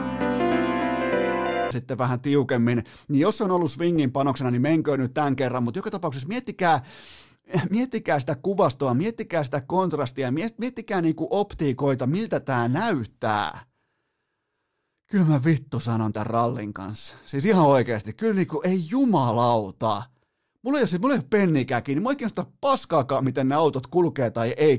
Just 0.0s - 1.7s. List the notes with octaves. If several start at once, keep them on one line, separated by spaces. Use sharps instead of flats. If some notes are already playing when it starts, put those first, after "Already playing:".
Already playing: C2 G3 B3 C4 D4
G3 B3 D4
F4
C4 E4
B3
C4 E4
C5
G3 B4 D5
F5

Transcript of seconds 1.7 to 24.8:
sitten vähän tiukemmin, niin jos on ollut swingin panoksena, niin menköön nyt tämän kerran. Mutta joka tapauksessa miettikää, miettikää sitä kuvastoa, miettikää sitä kontrastia, miettikää niinku optiikoita, miltä tämä näyttää kyllä mä vittu sanon tämän rallin kanssa. Siis ihan oikeasti, kyllä niinku, ei jumalauta. Mulla ei ole, siis, mulla ei ole pennikään kiinni, mä oikein paskaakaan, miten ne autot kulkee tai ei